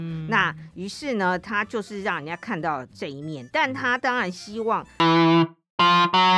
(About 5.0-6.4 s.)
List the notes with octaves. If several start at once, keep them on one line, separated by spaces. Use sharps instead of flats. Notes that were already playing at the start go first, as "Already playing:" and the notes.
Already playing: E3
F3
F#3